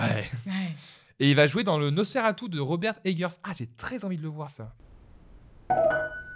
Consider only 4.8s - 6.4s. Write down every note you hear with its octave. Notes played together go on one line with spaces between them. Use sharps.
F#5
E5
D#5
F#6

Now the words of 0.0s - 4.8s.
Ouais. Ouais. Et il va jouer dans le Nosferatu de Robert Eggers. Ah, j'ai très envie de le voir ça.